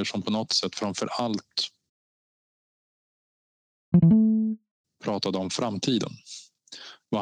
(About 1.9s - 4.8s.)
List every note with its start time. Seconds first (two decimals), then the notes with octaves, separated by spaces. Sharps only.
3.94 F3
4.02 E3
4.11 A3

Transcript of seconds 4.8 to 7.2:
pratade om framtiden vad